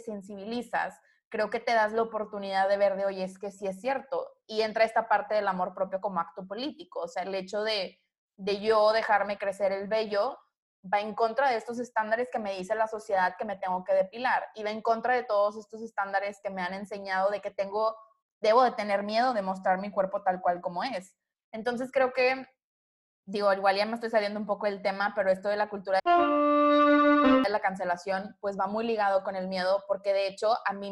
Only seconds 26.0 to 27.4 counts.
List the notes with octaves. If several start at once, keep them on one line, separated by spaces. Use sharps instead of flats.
F4
D4
C4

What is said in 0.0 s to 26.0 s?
sensibilizas, creo que te das la oportunidad de ver de, oye, es que sí es cierto. Y entra esta parte del amor propio como acto político, o sea, el hecho de, de yo dejarme crecer el vello va en contra de estos estándares que me dice la sociedad que me tengo que depilar y va en contra de todos estos estándares que me han enseñado de que tengo, debo de tener miedo de mostrar mi cuerpo tal cual como es. Entonces creo que digo, igual ya me estoy saliendo un poco del tema, pero esto de la cultura